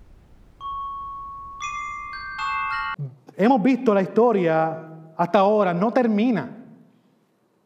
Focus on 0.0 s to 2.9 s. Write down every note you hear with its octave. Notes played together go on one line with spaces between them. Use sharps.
C#6
D6 C7 D#7
G6
A5 C#6 D#6 F#6 C7 E7
A5 F6 F#6 A#6 F#7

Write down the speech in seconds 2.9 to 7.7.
hemos visto la historia hasta ahora, no termina.